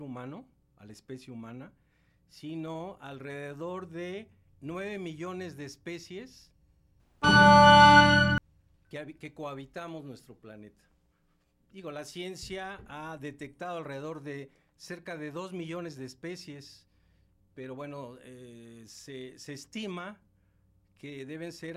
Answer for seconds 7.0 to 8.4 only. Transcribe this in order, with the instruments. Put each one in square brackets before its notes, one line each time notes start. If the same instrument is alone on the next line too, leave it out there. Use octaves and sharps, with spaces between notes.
[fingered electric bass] E1 G3 [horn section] D4 [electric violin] F#6